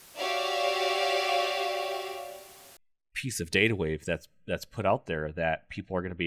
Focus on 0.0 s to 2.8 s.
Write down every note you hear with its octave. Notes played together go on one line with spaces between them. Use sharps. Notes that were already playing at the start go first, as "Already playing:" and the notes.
F#4 G4 C#5 D5 E5 F5